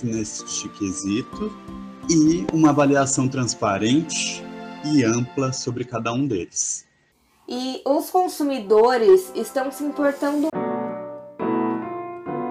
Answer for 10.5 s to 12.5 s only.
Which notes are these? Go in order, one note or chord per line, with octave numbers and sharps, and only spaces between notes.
B2 F#3 A3 D4
B2 F#3 A3 E4
F4
D3 F#3 B3 F4